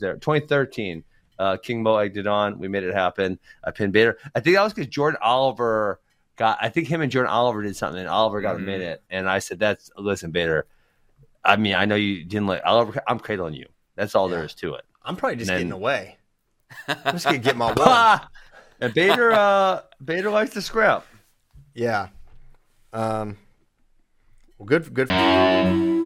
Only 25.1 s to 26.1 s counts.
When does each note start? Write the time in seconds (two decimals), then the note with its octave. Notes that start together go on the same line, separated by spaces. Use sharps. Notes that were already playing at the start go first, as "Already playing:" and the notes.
Already playing: F#2
25.18 E4
25.34 F#4
25.50 E4
25.65 E4